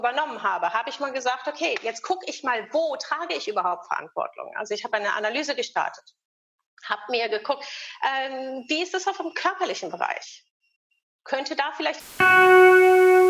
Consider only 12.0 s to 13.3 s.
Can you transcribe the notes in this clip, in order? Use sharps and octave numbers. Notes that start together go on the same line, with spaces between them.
F#4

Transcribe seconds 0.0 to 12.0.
übernommen habe, habe ich mal gesagt, okay, jetzt gucke ich mal, wo trage ich überhaupt Verantwortung? Also ich habe eine Analyse gestartet, habe mir geguckt, ähm, wie ist es auf dem körperlichen Bereich? Könnte da vielleicht